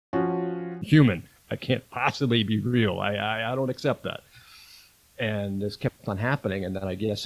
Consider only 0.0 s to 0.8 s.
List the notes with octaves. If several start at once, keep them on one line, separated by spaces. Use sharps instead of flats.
F3 C#4 F#4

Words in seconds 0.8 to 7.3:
human. I can't possibly be real. I, I, I don't accept that. And this kept on happening. And then I guess